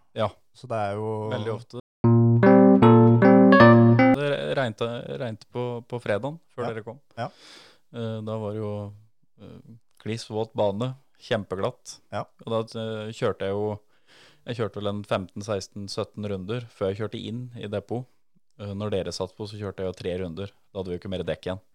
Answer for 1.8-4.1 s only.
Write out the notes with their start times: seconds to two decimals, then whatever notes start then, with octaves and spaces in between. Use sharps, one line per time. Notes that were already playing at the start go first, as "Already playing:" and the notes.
2.04 A#2
2.43 G3 C4
2.82 A#2 A4
3.22 G3 C4
3.52 C#5
3.60 A#2 D5
3.99 C4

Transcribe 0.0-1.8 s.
Ja, Så det er jo veldig ofte.